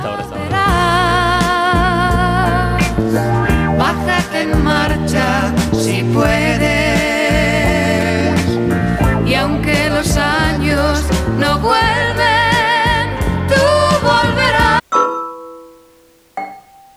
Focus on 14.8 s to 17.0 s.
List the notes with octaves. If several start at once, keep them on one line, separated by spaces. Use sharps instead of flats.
E4 B4 A5 B5 C#6 E6
G5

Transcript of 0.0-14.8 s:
Bájate